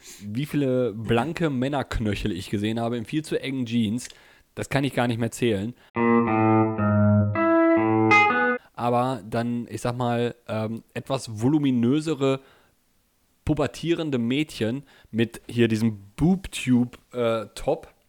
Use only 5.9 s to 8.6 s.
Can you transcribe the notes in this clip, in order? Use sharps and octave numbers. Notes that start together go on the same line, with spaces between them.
A#2
A2
G#2
E4
A2
G#4
B3